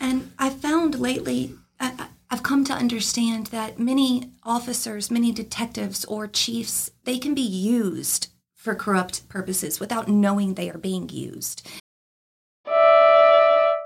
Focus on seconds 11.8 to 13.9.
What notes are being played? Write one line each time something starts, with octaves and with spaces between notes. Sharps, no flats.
D5 E5